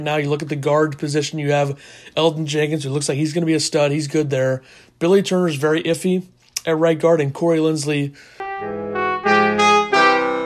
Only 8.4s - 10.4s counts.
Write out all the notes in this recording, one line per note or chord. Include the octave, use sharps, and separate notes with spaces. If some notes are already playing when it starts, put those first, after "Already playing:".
Already playing: G4
G#2 E3 G#3
F#4
G#2 F3 G#3 G4
G#4
C3 E3 G3 G4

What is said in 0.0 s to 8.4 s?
now. You look at the guard position, you have Elgton Jenkins, who looks like he's going to be a stud. He's good there. Billy Turner is very iffy at right guard, and Corey Linsley,